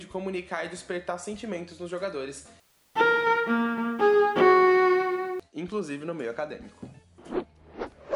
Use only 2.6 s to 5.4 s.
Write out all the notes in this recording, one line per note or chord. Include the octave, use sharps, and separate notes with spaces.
A#4
A#3
G#4
F#4